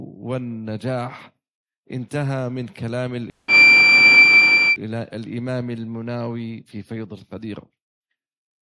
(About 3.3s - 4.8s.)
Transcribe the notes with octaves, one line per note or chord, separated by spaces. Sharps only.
D7